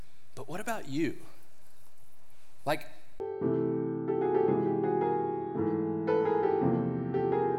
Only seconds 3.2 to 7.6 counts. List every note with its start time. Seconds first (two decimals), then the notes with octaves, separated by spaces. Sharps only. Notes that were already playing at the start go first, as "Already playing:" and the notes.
Already playing: G4 A4
3.41 C3 E3 A3
4.08 G4 A4
4.21 F#4 G#4
4.34 G4 A4
4.48 C3 E3 G#3 F#4 G#4
4.66 G4
4.83 F#4 G#4
5.01 G#4 A#4
5.55 G#2 E3 A3
6.07 A4 B4
6.25 G#4 A#4
6.43 G4 A4
6.61 E2 C3 F3 A#3
7.14 G4 A4
7.32 G#4 A#4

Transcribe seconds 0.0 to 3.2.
but what about you? Like,